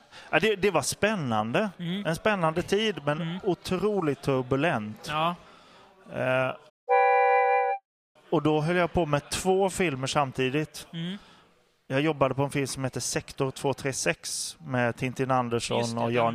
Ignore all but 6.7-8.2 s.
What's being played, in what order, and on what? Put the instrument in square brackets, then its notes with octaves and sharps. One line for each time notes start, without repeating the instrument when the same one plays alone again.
[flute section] B4 C#5 G5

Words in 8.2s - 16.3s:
och då höll jag på med två filmer samtidigt. Mm. Jag jobbade på en film som heter Sektor 236 med Tintin Andersson det, och Jan